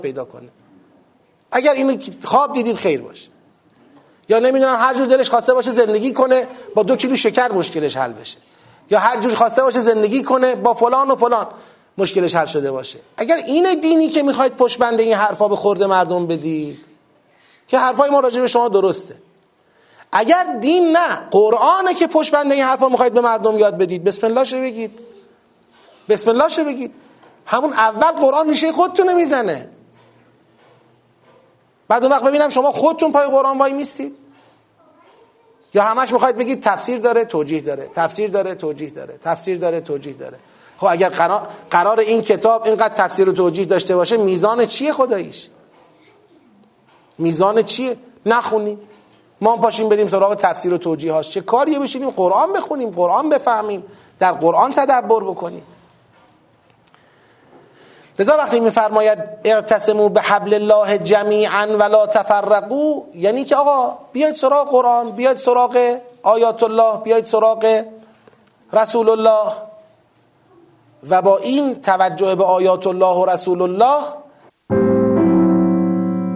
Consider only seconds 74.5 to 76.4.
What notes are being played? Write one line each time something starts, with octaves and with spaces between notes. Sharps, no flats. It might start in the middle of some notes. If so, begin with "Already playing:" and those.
A2 G3 C4
F#3 C4 E4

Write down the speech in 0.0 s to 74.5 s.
پیدا کنه. اگر اینو خواب دیدید خیر باشه. یا نمی‌دونم هر جور دلش خواسته باشه زندگی کنه با دو کیلو شکر مشکلش حل بشه. یا هر جور خواسته باشه زندگی کنه با فلان و فلان. مشکلش حل شده باشه. اگر این دینی که می‌خواید پشت بنده این حرفا به خورده مردم بدید که حرفای ما راجع به شما درسته. اگر دین نه قرآنه که پشت بنده این حرفا می‌خواید به مردم یاد بدید. بسم الله شو بگید. بسم الله شو بگید. همون اول قرآن میشه خودتون می‌زنه. بعد اون وقت ببینم شما خودتون پای قرآن وای میستید. یا همش می‌خواید بگید تفسیر داره توجیه داره. تفسیر داره توجیه داره. تفسیر داره توجیه داره. خب اگر قرار, قرار این کتاب اینقدر تفسیر و توجیه داشته باشه میزان چیه خداییش؟ میزان چیه؟ نخونیم. ما پاشیم بریم سراغ تفسیر و توجیه هاش. چه کاریه بشینیم قرآن بخونیم قرآن بفهمیم در قرآن تدبر بکنیم. لذا وقتی میفرماید اعتصمو به حبل الله جمیعا ولا تفرقو یعنی که آقا بیاید سراغ قرآن بیاید سراغ آیات الله بیاید سراغ رسول الله و با این توجه به آیات الله و رسول الله